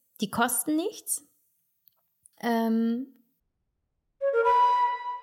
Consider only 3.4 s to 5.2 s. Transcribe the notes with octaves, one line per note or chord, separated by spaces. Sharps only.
C#5
A#4
B5